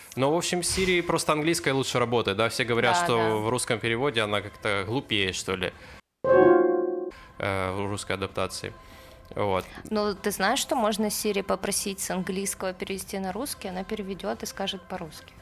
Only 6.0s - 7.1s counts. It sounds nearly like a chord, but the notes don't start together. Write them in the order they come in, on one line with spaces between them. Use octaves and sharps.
C5 C#5 F#4 D#4 F4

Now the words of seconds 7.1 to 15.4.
э, в русской адаптации. Вот. Ну, ты знаешь, что можно Siri попросить с английского перевести на русский, она переведет и скажет по-русски.